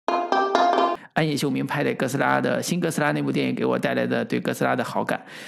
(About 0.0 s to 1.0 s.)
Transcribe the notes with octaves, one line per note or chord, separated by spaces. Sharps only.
F4
G4
F4
G4
F4